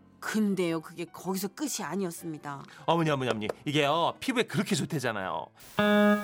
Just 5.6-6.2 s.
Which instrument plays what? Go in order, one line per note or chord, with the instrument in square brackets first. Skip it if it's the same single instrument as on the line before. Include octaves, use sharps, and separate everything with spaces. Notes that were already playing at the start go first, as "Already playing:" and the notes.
[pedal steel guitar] G#3